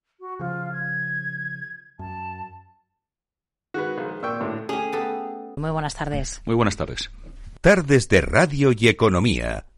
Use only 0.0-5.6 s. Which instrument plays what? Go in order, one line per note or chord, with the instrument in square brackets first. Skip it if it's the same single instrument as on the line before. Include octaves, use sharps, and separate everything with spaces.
[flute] F#4
[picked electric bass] C#3 F3 [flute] F4
[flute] G#6
[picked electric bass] F#2 [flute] A5
[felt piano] D#3 G#3 B4 [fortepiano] F#4
[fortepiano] A#1
[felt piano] A#2 [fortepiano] G5 C#6 E6
[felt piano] A2 [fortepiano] D3
[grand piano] A3 [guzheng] C#4 G4 [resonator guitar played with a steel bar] G#4
[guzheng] B3 G4 A4